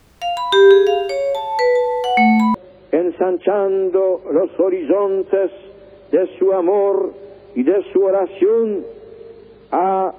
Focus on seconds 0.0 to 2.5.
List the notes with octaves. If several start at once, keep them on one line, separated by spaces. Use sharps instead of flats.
F5
B5
G4
G#4
F5
C#5
A5
B4
A5
F#5
A3
B5